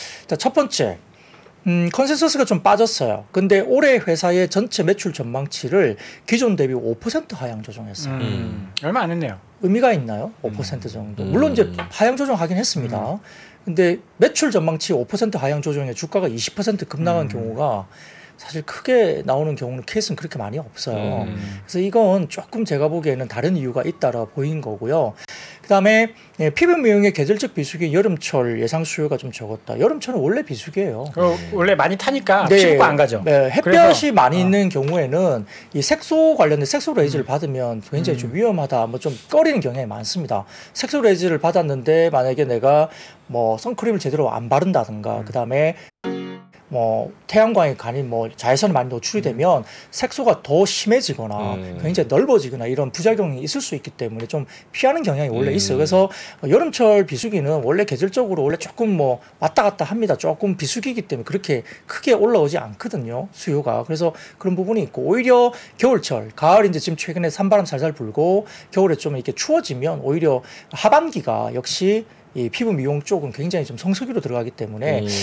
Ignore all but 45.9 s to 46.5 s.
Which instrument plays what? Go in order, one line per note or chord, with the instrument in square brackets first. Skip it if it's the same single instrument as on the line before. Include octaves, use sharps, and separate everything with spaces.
[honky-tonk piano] C#3 F#3 A#3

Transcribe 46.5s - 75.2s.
뭐 태양광에 간이 뭐 자외선이 많이 노출이 되면 색소가 더 심해지거나 음. 굉장히 넓어지거나 이런 부작용이 있을 수 있기 때문에 좀 피하는 경향이 원래 음. 있어요. 그래서 여름철 겨울철 비수기는 원래 계절적으로 원래 조금 뭐 왔다 갔다 합니다. 조금 비수기이기 때문에 그렇게 크게 올라오지 않거든요. 수요가. 그래서 그런 부분이 있고 오히려 겨울철, 가을 이제 지금 최근에 산바람 살살 불고 겨울에 좀 이렇게 추워지면 오히려 하반기가 역시 이 피부 미용 쪽은 굉장히 좀 성수기로 들어가기 때문에 음.